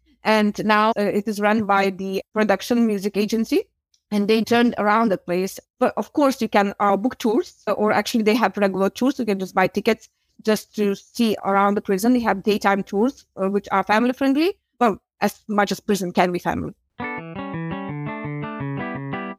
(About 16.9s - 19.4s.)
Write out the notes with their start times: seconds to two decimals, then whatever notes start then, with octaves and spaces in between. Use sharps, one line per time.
17.00 B3 D4 A4
17.18 E3
17.36 G3 C#4
17.54 E3
17.71 G3 C#4
17.89 D3
18.07 A3 D4
18.24 D3
18.42 A3 D4
18.60 C#3
18.77 G3 B3 E4 G4
18.95 C#3
19.13 G3 B3 E4 G4